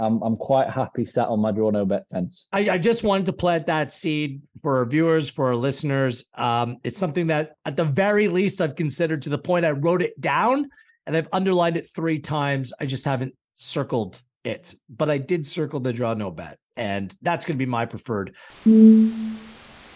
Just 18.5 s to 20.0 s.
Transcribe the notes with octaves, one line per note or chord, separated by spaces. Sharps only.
A3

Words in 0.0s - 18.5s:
I'm. I'm quite happy sat on my draw no bet fence. I, I just wanted to plant that seed for our viewers, for our listeners. Um, it's something that, at the very least, I've considered to the point I wrote it down and I've underlined it three times. I just haven't circled it, but I did circle the draw no bet. And that's going to be my preferred